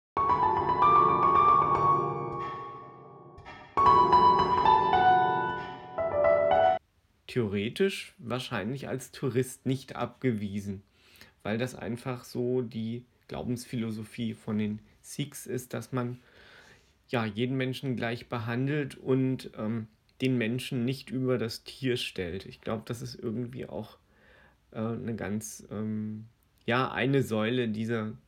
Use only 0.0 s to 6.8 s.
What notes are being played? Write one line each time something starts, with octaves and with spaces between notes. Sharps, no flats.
C#6
B5
A5
B5
B5
D6
C#6
D6
C#6
D6
C#6
C#6
C#6
C#6
B5
B5
B5
B5
A5
F#5
E5
D5
E5
F#5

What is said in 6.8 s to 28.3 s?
theoretisch wahrscheinlich als Tourist nicht abgewiesen, weil das einfach so die Glaubensphilosophie von den Sikhs ist, dass man ja jeden Menschen gleich behandelt und ähm, den Menschen nicht über das Tier stellt. Ich glaube, das ist irgendwie auch äh, eine ganz, ähm, ja, eine Säule dieser,